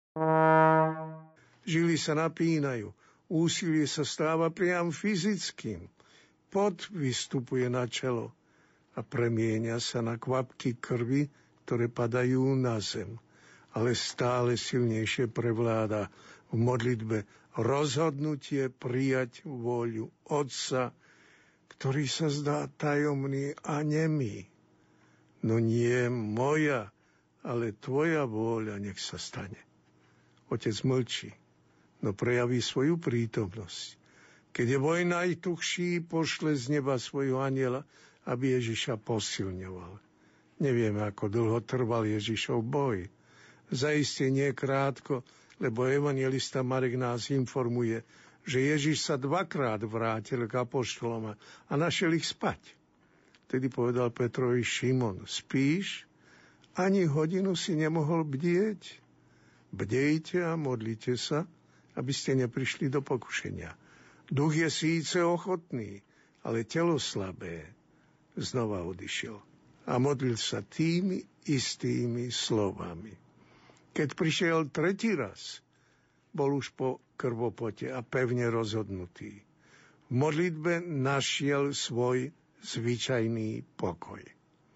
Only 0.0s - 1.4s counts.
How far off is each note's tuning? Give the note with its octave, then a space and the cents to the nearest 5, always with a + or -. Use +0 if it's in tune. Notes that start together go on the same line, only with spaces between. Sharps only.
D#3 +35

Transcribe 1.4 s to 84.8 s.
Žily sa napínajú. Úsilie sa stáva priam fyzickým. Pot vystupuje na čelo a premieňa sa na kvapky krvi, ktoré padajú na zem. Ale stále silnejšie prevláda v modlitbe rozhodnutie prijať vôľu Otca, ktorý sa zdá tajomný a nemý. No nie moja, ale tvoja vôľa nech sa stane. Otec mlčí, no prejaví svoju prítomnosť. Keď je vojna i tuchší, pošle z neba svojho aniela, aby Ježiša posilňoval. Nevieme, ako dlho trval Ježišov boj. Zaiste nie krátko, lebo evangelista Marek nás informuje, že Ježiš sa dvakrát vrátil k apoštolom a našiel ich spať. Tedy povedal Petrovi Šimon, spíš? Ani hodinu si nemohol bdieť. Bdejte a modlite sa, aby ste neprišli do pokušenia. Duch je síce ochotný, ale telo slabé. Znova odišiel a modlil sa tými istými slovami. Keď prišiel tretí raz, bol už po krvopote a pevne rozhodnutý. V modlitbe našiel svoj zvyčajný pokoj.